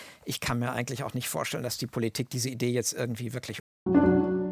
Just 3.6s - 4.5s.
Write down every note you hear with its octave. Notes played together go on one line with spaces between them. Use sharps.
F#3
D4
F#3